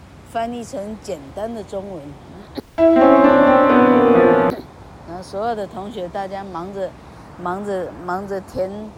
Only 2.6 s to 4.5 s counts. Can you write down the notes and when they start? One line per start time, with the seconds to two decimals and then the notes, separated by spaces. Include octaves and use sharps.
2.78 E4
2.96 C4
3.01 C#4
3.24 D4
3.47 C4
3.69 B3
3.92 A#3
4.15 F3